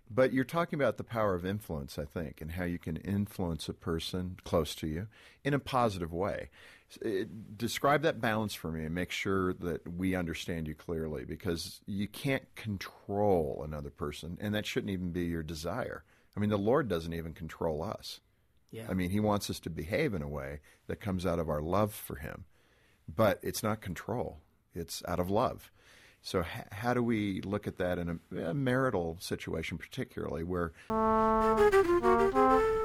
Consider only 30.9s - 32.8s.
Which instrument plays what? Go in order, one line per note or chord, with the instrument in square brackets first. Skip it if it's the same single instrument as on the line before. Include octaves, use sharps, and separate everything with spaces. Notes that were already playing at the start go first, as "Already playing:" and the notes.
Already playing: [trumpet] A3
[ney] A4
G#4
G4
E4
F4
[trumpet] A#3 [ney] F#4
[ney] G4
[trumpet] C4 [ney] G#4
[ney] A4